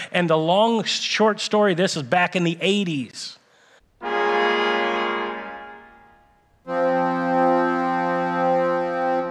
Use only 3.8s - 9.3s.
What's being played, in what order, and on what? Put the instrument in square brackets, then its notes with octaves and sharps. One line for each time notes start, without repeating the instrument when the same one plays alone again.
[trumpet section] G3 G#3 A#3 C#4 F4 G#4
[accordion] F3 C4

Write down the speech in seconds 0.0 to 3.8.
And the long, short story this is back in the 80s.